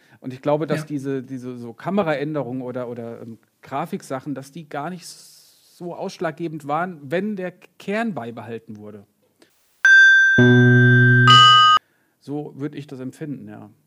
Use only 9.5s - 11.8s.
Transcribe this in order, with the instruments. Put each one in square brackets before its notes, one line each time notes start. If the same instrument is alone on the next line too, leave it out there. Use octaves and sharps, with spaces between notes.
[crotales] G6
[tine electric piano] B2
[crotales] D#6 F#7